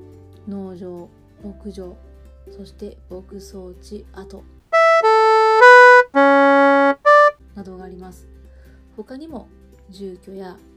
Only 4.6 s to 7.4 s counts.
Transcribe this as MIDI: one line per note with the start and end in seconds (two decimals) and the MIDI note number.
4.73 5.00 76
5.03 5.60 69
5.61 6.00 71
6.15 6.91 61
7.06 7.28 74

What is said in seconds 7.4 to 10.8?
などがあります。他にも住居や